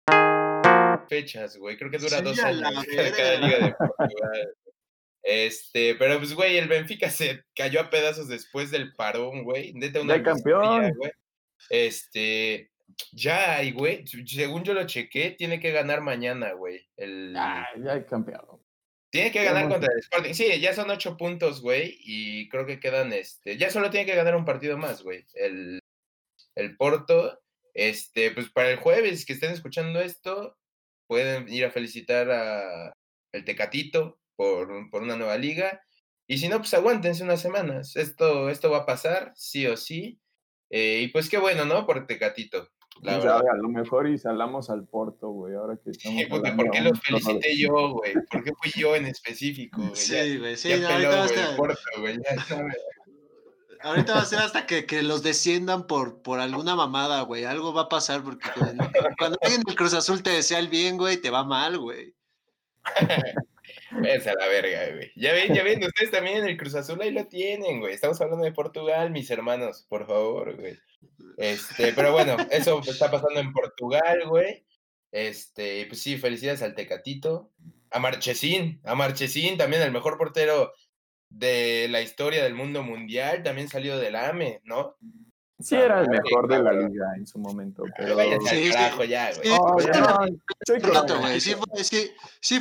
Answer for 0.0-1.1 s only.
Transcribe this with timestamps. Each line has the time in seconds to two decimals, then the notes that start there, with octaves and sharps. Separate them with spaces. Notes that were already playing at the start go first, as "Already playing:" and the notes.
0.08 D#3 G#4
0.64 F3 A#3 F#4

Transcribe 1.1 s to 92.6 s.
fechas, güey. Creo que dura dos años cada, liga de Portugal. Este, pero pues, güey, el Benfica se cayó a pedazos después del parón, güey. Neta, una campeón. Güey. Este, ya hay, güey. Según yo lo chequé, tiene que ganar mañana, güey. El... Ah, ya hay campeón. Tiene que ganar contra el Sporting. Sí, ya son ocho puntos, güey. Y creo que quedan, este, ya solo tiene que ganar un partido más, güey. El, el Porto. Este, pues para el jueves que estén escuchando esto, pueden ir a felicitar a el Tecatito por, por una nueva liga. Y si no, pues aguántense unas semanas. Esto, esto va a pasar, sí o sí. Eh, y pues qué bueno, ¿no? Por Tecatito. La a lo mejor y salamos al Porto, güey, ahora que estamos. ¿Por qué los felicité yo, güey? ¿Por qué fui yo en específico, Sí, güey, sí, no, ahorita Porto, güey. Ahorita va a ser hasta que, que, los desciendan por, por alguna mamada, güey. Algo va a pasar porque cuando alguien del Cruz Azul te desea el bien, güey, te va mal, güey. Véanse a la verga, güey. Ya ven, ya ven, ustedes también el Cruz Azul ahí lo tienen, güey. Estamos hablando de Portugal, mis hermanos, por favor, güey. Este, pero bueno, eso está pasando en Portugal, güey. Este, pues sí, felicidades al Tecatito. A Marchesín, a Marchesín, también el mejor portero de la historia del mundo mundial, también salió del AME, ¿no? Sí, era el mejor de la liga en su momento. Pero... Sí, ya, güey. Sí,